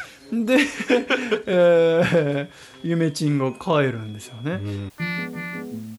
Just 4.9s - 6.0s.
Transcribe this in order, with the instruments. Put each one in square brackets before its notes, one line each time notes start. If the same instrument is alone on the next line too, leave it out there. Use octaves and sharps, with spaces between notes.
[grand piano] F3 [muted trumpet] D4
[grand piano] G#3 B3
[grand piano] F3 [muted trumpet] D4
[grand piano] G#3 B3
A2